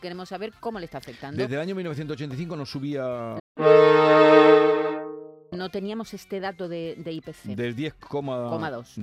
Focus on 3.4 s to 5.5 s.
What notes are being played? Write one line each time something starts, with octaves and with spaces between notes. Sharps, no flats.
D#3 D#4 A4